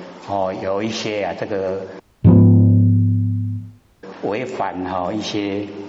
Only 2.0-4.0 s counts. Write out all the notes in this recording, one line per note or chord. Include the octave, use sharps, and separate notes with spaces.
G#2 F3 B3